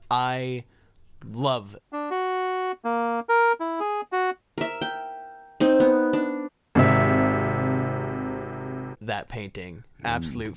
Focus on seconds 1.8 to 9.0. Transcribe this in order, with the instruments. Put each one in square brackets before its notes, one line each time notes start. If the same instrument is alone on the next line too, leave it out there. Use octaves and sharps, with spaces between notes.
[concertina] D4
F#4
A#3
A#4
E4
G#4
F#4
[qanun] A#4 E5
G5
C4 D#4
B3
D4
[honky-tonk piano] G#1 C3 E5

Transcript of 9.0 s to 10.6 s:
that painting. Absolute